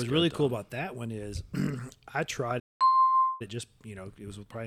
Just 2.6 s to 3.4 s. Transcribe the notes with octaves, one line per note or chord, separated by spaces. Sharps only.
C6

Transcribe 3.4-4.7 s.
it just you know it was probably